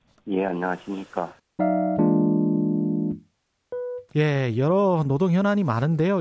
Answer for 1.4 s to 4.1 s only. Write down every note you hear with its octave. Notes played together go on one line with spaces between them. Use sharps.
F#3 D#4 D5 E5 F5
E3 G#3 A#3 D4 F4
B4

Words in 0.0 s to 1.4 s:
예, 안녕하십니까.